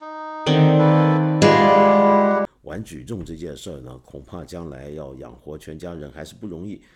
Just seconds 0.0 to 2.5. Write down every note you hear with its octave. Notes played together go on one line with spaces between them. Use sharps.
D#4
D3 D#3 C4
A#3 A4 B4
G3 G#3 E4 F4 G4 F5 F#5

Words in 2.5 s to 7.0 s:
玩举重这件事儿呢，恐怕将来要养活全家人还是不容易。